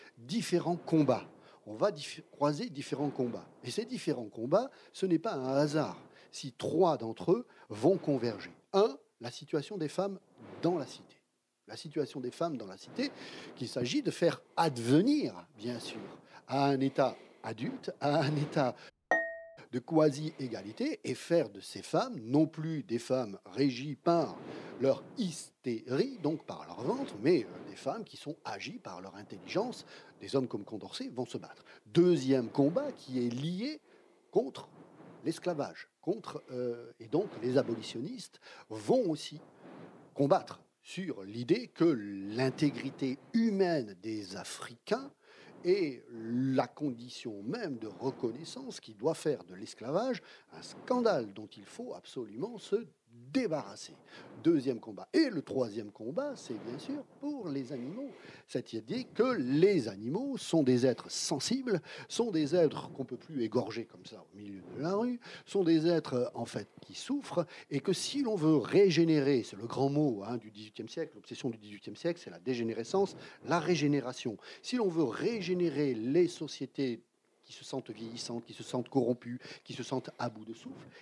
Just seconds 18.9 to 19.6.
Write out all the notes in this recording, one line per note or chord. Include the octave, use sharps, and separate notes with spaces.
E5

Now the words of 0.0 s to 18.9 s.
différents combats on va croiser différents combats. Et ces différents combats, ce n'est pas un hasard si trois d'entre eux vont converger. Un, la situation des femmes dans la cité. La situation des femmes dans la cité, qu'il s'agit de faire advenir, bien sûr, à un État adulte, à un état